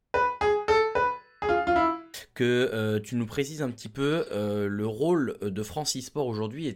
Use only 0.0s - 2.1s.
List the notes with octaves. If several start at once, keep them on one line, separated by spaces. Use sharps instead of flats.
B4
G#4
A4
B4
G#4
F4
F4
E4